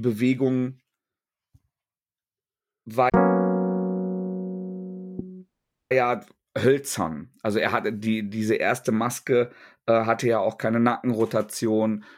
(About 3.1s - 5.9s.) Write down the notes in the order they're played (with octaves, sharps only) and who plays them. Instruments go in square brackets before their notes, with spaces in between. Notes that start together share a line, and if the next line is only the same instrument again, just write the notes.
[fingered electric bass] F#3 [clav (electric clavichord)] A#3 B3 C#4